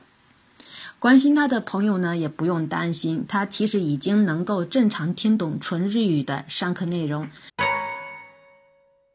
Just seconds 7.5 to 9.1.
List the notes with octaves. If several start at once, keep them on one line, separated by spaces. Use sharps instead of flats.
B4 C#5 A#5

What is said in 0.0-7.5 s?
关心他的朋友呢，也不用担心，他其实已经能够正常听懂纯日语的上课内容。